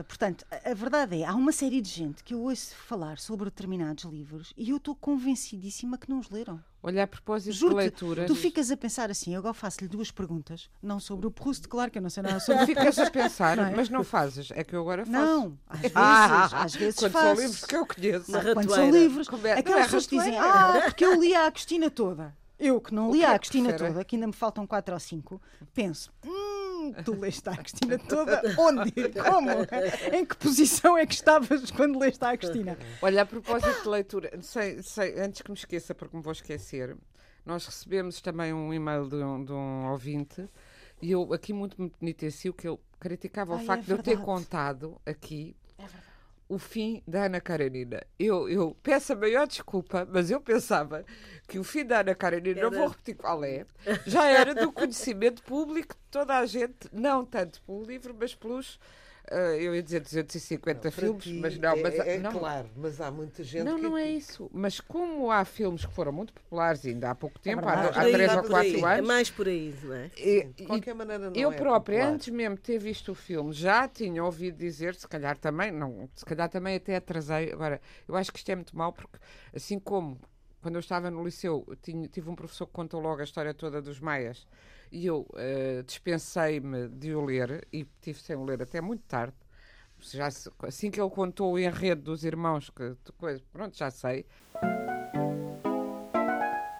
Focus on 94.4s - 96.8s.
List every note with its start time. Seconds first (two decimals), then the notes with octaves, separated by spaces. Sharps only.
94.55 E5
94.62 B2 F#3 A3 F5
94.88 F#5
95.14 D3 G3 B3 D4
95.65 G#3 C4 E4 G#4
96.14 A#3 D4 F4 E5
96.28 F#5
96.41 G#5
96.53 G#5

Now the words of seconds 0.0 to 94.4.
Portanto, a, a verdade é, há uma série de gente que eu ouço falar sobre determinados livros e eu estou convencidíssima que não os leram. olha, a propósito de Juro-te, leituras, tu ficas a pensar assim, eu agora faço-lhe duas perguntas, não sobre o Proust, claro que eu não sei nada sobre o ficas a pensar, Não é? mas não fazes. É que eu agora faço. Não, às vezes, Ah, às vezes quando faço. são livros que eu conheço. Quando são livros, é- aquelas é pessoas que dizem, ah, porque eu li a Agostina toda. Eu que não O li é a prefere? toda, que ainda me faltam quatro ou cinco, penso, hum, tu leste a Agostina toda? Onde? Como? Em que posição é que estavas quando leste a Agostina? Olha, a propósito de leitura, sei, sei, antes que me esqueça, porque me vou esquecer, nós recebemos também um e-mail de um, de um ouvinte e eu aqui muito me penitencio que ele criticava o Ai, facto é de eu ter contado aqui o fim da Ana Karenina. Eu, eu peço a maior desculpa, mas eu pensava que o fim da Ana Karenina, não Era- vou repetir qual é, já era do conhecimento público de toda a gente, não tanto pelo livro, mas pelos eu ia dizer 250 Para filmes, ti mas não, é, mas é não, claro, mas há muita gente não, que não é isso. Mas como há filmes que foram muito populares ainda há pouco tempo, há, verdade. há aí, três ou por aí. quatro É anos, mais por aí, não é? e- de e qualquer maneira não eu é própria, popular. antes mesmo de ter visto o filme, já tinha ouvido dizer, se calhar também, não, se calhar também até atrasei. Agora, eu acho que isto é muito mau, porque assim como quando eu estava no liceu, eu tinha- tive um professor que contou logo a história toda dos Maias e eu eh, dispensei-me de o ler e tive sem o ler até muito tarde. Já, assim que ele contou o enredo dos irmãos, que coisa, pronto, já sei.